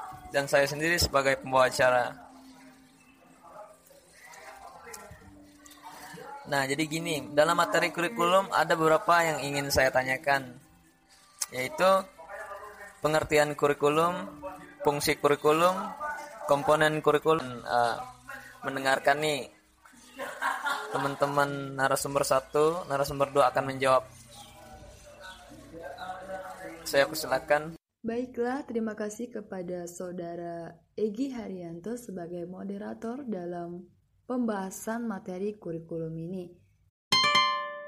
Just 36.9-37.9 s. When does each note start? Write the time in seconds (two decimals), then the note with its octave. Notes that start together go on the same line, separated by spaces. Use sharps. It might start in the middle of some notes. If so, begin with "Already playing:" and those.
37.12 C6
37.23 D5
37.35 C6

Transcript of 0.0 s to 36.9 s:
Dan saya sendiri sebagai pembawa acara. Nah jadi gini dalam materi kurikulum ada beberapa yang ingin saya tanyakan. Yaitu pengertian kurikulum fungsi kurikulum komponen kurikulum. Uh, mendengarkan nih teman-teman narasumber satu, narasumber dua akan menjawab. Saya persilakan. Baiklah, terima kasih kepada Saudara Egi Haryanto sebagai moderator dalam pembahasan materi kurikulum ini.